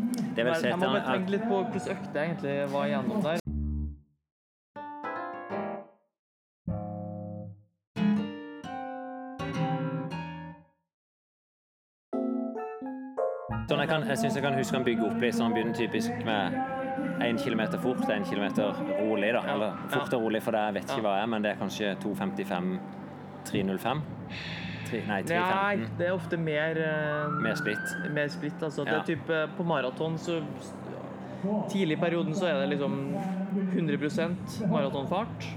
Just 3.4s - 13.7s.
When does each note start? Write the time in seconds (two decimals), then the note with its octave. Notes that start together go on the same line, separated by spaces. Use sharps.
3.47 D2
4.76 D4
5.03 C4 E4 G#4 B4
5.16 F4
5.33 C#5
5.50 E3 G3 G#3 A#3
6.67 G#2 F3
7.96 D3 F3 G#3 E4 G#4
8.16 D4 A#4
8.64 C4 F#5
9.39 D#2 B3 C#4 G4 C#5
9.53 B2 D#3 E3 G3 C4 C#4
10.10 E2 D4 C#5 G#5 A#5
12.13 A#3 C4 F#4 G#4 E5
12.55 A4 F#5 A5 E6
12.82 C4 G#5
13.17 A4 A#4 C5 C#5 D#5 F5
13.49 B1 A2 G#5 A#5 D#6 F6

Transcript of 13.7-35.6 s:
Sånn jeg, kan, jeg synes jeg kan huske han bygger opp litt så han begynner typisk med én kilometer fort, én kilometer rolig da, eller fort og rolig, for det jeg vet ikke hva jeg er, men det er kanskje 2.55, 3.05? Tre- Nei, Nei, det er ofte mer uh, Mer splitt. Mer splitt, altså. Det er typ, eh, på maraton så Tidlig i perioden så er det liksom 100% maratonfart.